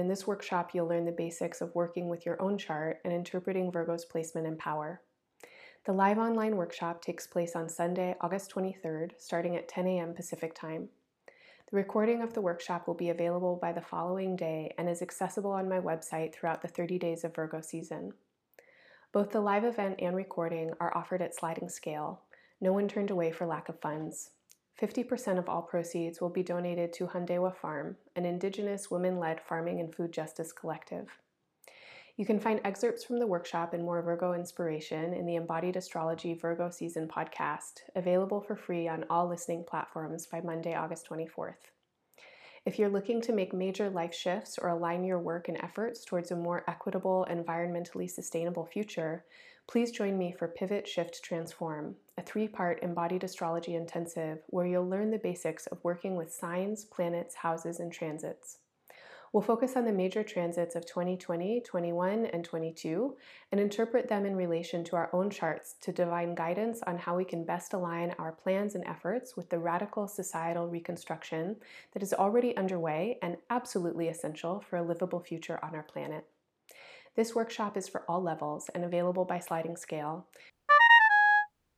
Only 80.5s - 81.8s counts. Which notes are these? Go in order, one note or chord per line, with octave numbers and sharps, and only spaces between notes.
D5
A#5
A#5
A5
G#5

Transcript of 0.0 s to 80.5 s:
in this workshop, you'll learn the basics of working with your own chart and interpreting Virgo's placement and power. The live online workshop takes place on Sunday, August 23rd, starting at 10 a.m. Pacific Time. The recording of the workshop will be available by the following day and is accessible on my website throughout the 30 days of Virgo season. Both the live event and recording are offered at sliding scale. No one turned away for lack of funds. 50% of all proceeds will be donated to Handewa Farm, an indigenous women led farming and food justice collective. You can find excerpts from the workshop and more Virgo inspiration in the Embodied Astrology Virgo Season podcast, available for free on all listening platforms by Monday, August 24th. If you're looking to make major life shifts or align your work and efforts towards a more equitable, environmentally sustainable future, please join me for Pivot Shift Transform, a three part embodied astrology intensive where you'll learn the basics of working with signs, planets, houses, and transits. We'll focus on the major transits of 2020, 21, and 22 and interpret them in relation to our own charts to divine guidance on how we can best align our plans and efforts with the radical societal reconstruction that is already underway and absolutely essential for a livable future on our planet. This workshop is for all levels and available by sliding scale.